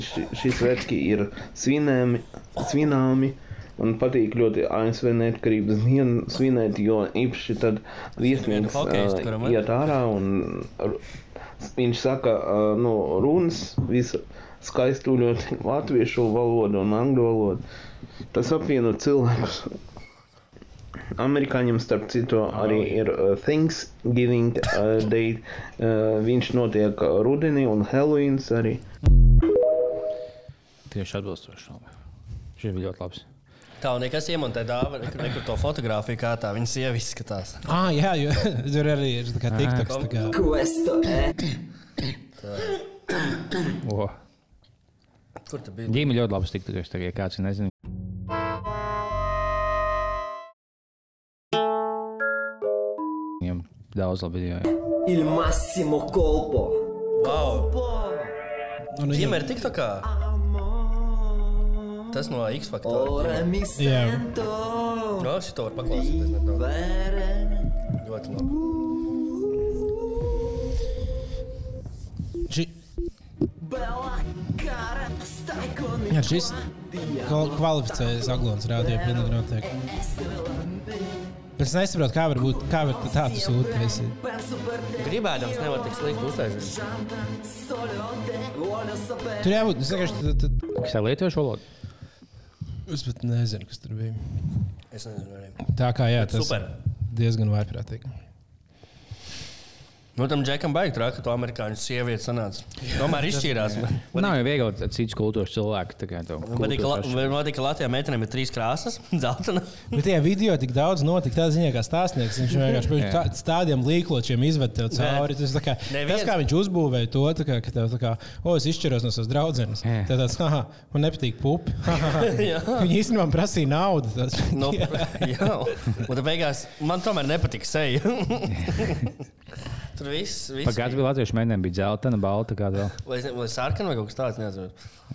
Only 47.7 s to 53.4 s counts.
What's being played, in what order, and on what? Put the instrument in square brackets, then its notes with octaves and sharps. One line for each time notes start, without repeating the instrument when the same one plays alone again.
[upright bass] A1 F#2
[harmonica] A#3 A4 C5 [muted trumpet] E4
[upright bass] A1 B2 [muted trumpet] G#3 [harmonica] E5 C6
[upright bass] F#1 [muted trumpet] D#5
[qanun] A3 [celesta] G#5
[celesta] C#5 F6 G#6
G#4 C5 D#5
D#4 B5